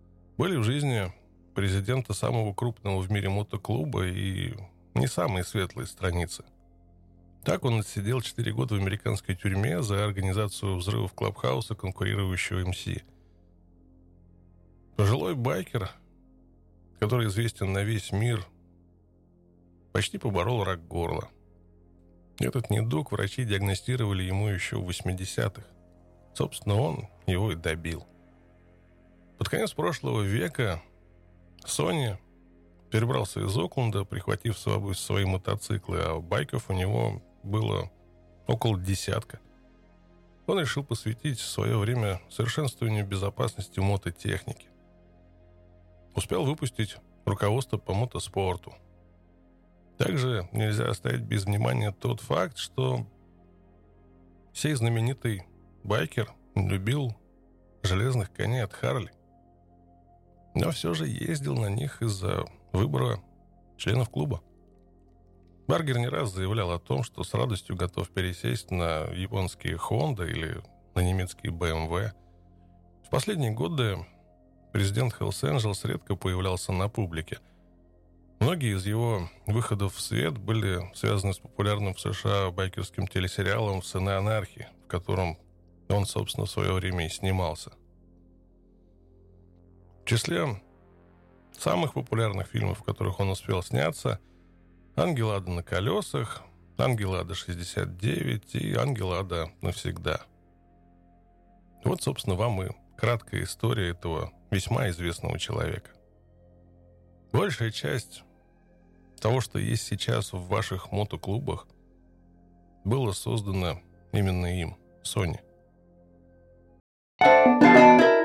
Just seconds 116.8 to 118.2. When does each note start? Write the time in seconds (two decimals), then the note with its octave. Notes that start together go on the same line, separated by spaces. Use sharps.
117.21 D4 A4 C5 E5 F#5
117.46 B3
117.61 F3 G3 B3 D4 A4 F5
117.74 E3 D4 F#4 D5 D#5
117.99 E4 A#4